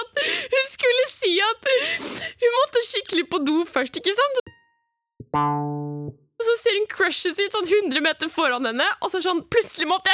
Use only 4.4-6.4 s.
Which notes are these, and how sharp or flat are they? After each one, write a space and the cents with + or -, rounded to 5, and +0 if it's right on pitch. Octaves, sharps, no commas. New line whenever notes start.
A#5 +0
D3 -5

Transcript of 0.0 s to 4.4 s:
at hun skulle si at hun måtte skikkelig på do først. ikke sant?